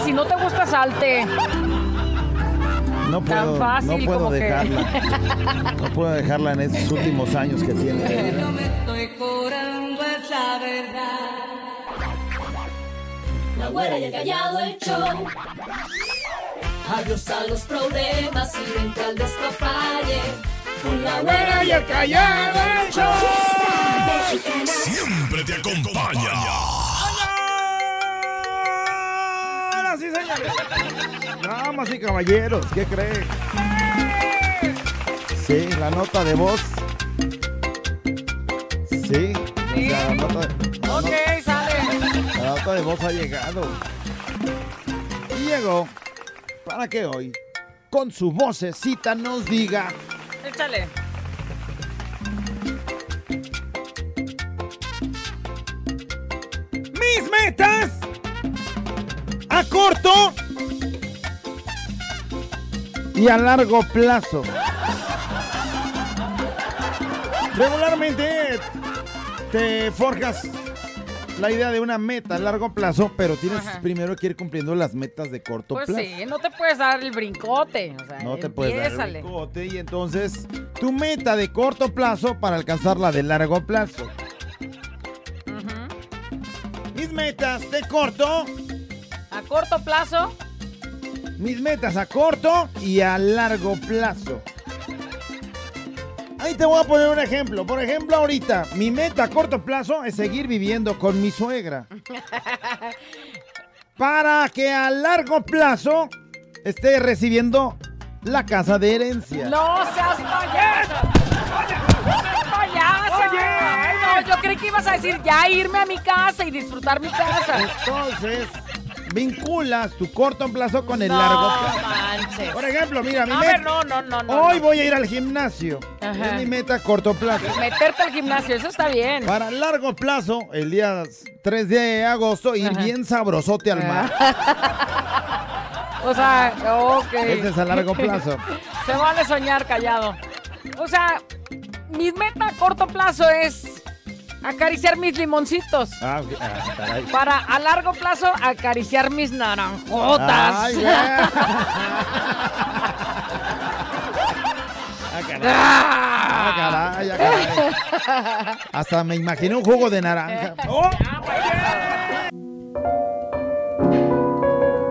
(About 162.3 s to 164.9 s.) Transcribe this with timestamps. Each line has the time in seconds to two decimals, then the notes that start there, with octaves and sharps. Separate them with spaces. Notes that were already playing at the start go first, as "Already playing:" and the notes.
Already playing: F3 B3
162.75 D5
162.85 F5
163.33 D5
163.79 C#3 F3 B3 F4 D5
164.10 B4
164.43 C#5
164.62 C#5
164.74 B4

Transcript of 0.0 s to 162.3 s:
Si no te gusta, salte. No puedo, fácil no puedo como que- dejarla. No puedo dejarla en estos últimos años que tiene. estoy curando es la verdad. La güera y el callado el show. Adiós a los problemas y vente al despapalle. Con la güera y el callado el show. Siempre te acompaña. Ahora sí, señores. Damas y caballeros, ¿qué creen? Sí, la nota de voz. Sí. Sí. La nota, la Ok, sale. La nota de voz ha llegado. Y llegó para que hoy, con su vocecita, nos diga Échale. mis metas a corto y a largo plazo. Regularmente te forjas la idea de una meta a largo plazo, pero tienes Ajá. primero que ir cumpliendo las metas de corto Pues plazo. sí, no te puedes dar el brincote. O sea, No te puedes dar el brincote y entonces tu meta de corto plazo para alcanzar la de largo plazo. Mis metas de corto, A corto plazo, mis metas a corto y a largo plazo. Ahí te voy a poner un ejemplo. Por ejemplo, ahorita, mi meta a corto plazo es seguir viviendo con mi suegra. Para que a largo plazo esté recibiendo la casa de herencia. no seas payaso. Payaso. Ay, no, yo creí que ibas a decir ya irme a mi casa y disfrutar mi casa. Entonces, vinculas tu corto plazo con el no, largo plazo. manches. Por ejemplo, mira, mi A meta. ver, no, no, no, no. Hoy voy a ir al gimnasio. Ajá. Es mi meta a corto plazo. Meterte al gimnasio, eso está bien. Para largo plazo, el día 3 de agosto, ir Ajá. bien sabrosote al mar. O sea, ok. Ese es a largo plazo. Se vale soñar callado. O sea, mi meta a corto plazo es acariciar mis limoncitos. Ah. Ah. Para a largo plazo acariciar mis naranjotas. Ay, güey. Ah, caray. Ah, caray, ah, caray. Hasta me imaginé un jugo de naranja. ¡Oh!